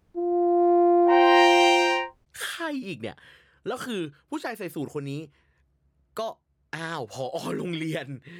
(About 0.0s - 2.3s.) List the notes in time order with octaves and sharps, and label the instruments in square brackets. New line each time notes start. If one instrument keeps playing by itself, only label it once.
[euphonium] F4
[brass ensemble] C5 G5 A#5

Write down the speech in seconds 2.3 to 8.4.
ใครอีกเนี่ยแล้วคือผู้ชายใส่สูทคนนี้ก็อ้าวพออโรงเรียน